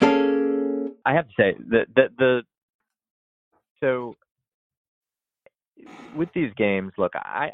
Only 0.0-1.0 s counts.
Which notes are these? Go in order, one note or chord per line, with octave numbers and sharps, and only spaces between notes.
A#3 C#4 G#4 A4